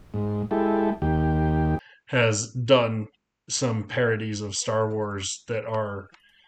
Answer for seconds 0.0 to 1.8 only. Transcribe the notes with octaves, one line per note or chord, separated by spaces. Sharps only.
G#2
G#3 E4 G4 A4
D#2 G4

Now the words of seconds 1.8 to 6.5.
has done some parodies of Star Wars that are